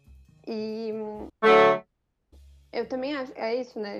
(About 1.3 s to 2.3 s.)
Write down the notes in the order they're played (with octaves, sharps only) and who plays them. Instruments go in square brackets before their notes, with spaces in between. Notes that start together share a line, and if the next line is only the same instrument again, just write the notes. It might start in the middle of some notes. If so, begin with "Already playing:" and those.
[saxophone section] D3 F#3 A3